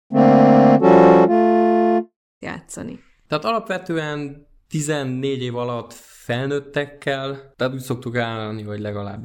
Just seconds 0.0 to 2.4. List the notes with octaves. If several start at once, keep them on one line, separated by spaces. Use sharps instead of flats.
D3 A3 A#3 C4
F3 G3 C#4 F#4 A4
A3 F4